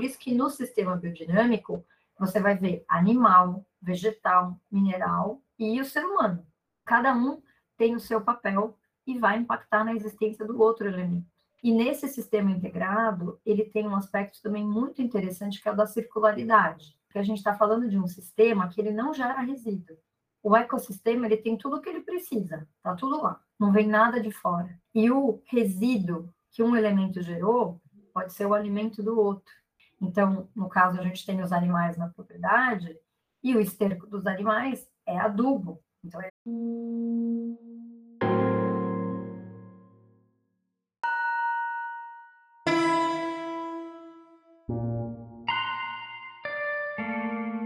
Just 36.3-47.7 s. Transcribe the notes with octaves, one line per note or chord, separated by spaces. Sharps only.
A#3
A2 F#3 C4 A#4 C6 G#6
A#5 F#6
E4
A#2
A#5 C6 F#6
D5
A3 A#3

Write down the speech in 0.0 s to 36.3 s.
isso que no sistema biodinâmico, você vai ver animal, vegetal, mineral e o ser humano. Cada um tem o seu papel e vai impactar na existência do outro elemento. E nesse sistema integrado, ele tem um aspecto também muito interessante, que é o da circularidade. Que a gente está falando de um sistema que ele não gera resíduo. O ecossistema, ele tem tudo o que ele precisa, tá tudo lá, não vem nada de fora. E o resíduo que um elemento gerou pode ser o alimento do outro. Então, no caso, a gente tem os animais na propriedade, e o esterco dos animais é adubo, então é